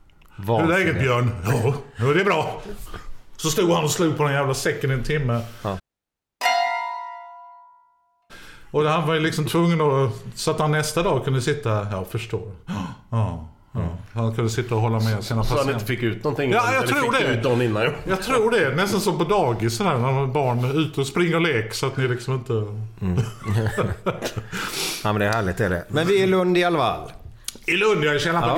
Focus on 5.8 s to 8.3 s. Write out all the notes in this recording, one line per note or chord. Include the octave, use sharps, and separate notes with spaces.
F5 A#5 B5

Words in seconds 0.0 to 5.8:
Hur är läget Björn? Ja, det är bra. Så stod han och slog på den jävla säcken i en timme.